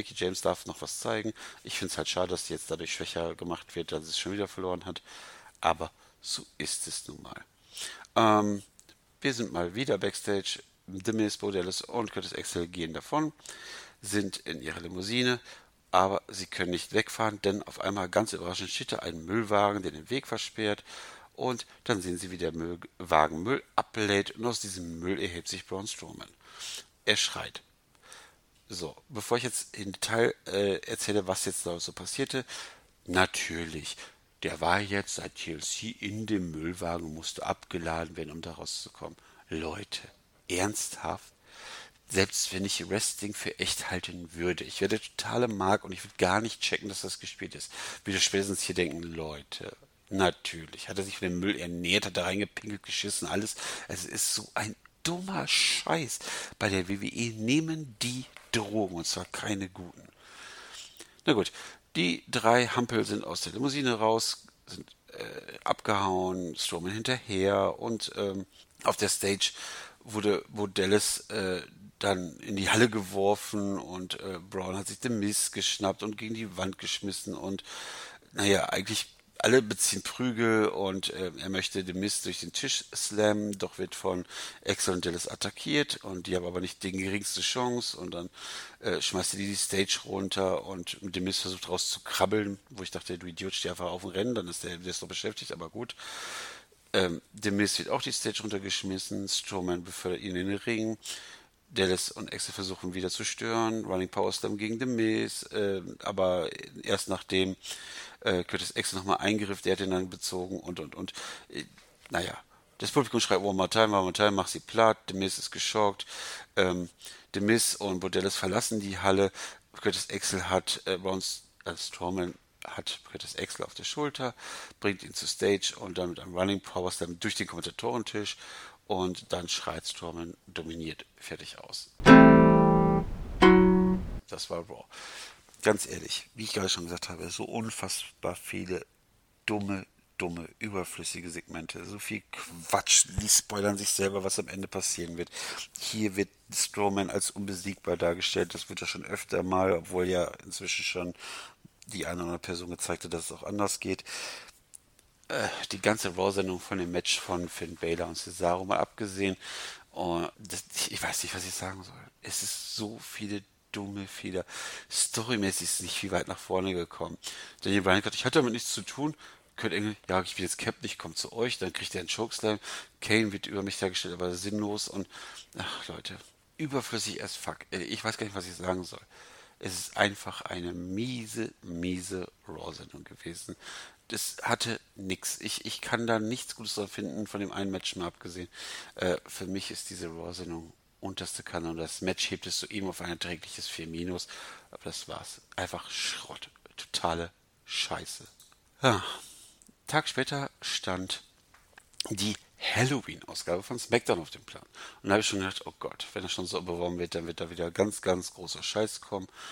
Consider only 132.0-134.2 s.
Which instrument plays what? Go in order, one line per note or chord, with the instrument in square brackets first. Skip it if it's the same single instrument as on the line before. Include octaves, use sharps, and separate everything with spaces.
[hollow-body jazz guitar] E3 G3 A3 A#3 C4
F#3 E4 F#4 C6